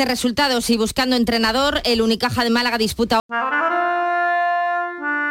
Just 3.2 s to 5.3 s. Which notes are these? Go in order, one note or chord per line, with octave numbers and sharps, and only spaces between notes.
A#3
C4
D4
E4
F4
D4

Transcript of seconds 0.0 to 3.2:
resultados y buscando entrenador, el Unicaja de Málaga disputa